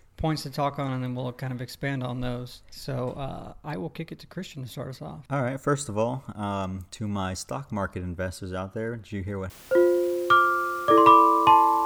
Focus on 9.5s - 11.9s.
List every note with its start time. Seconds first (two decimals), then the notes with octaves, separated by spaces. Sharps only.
9.71 F4 C5
10.30 D6 F6
10.88 E4 A4 D5 D6
10.98 C6
11.06 B5 D6
11.47 A5 C6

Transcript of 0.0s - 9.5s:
points to talk on, and then we'll kind of expand on those. So, uh, I will kick it to Christian to start us off. All right. First of all, um, to my stock market investors out there, did you hear what